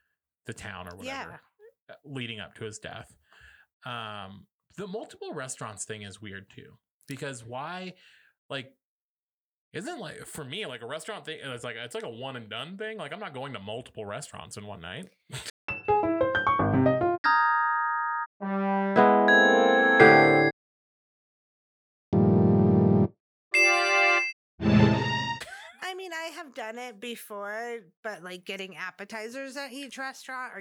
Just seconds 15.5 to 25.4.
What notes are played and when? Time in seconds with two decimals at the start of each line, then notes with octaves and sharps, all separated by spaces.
15.68 E7
15.88 G#4
16.03 E4
16.21 C5
16.35 G6
16.47 C#6
16.59 G#1
16.73 C3
16.86 D#5
17.01 F4
17.24 A#5 D#6 F6 G6 G#6 A#6
18.42 G3
18.96 G#3 B3 E4
19.28 A#3 C4 A4 G#6
20.00 A2 D3 G4 C7
22.13 G2 A#2 D#3 F3 G3 A3
23.54 F4 G4 D5 C7 E7
24.58 E2 A2 C3 G#3 A5
24.90 A#5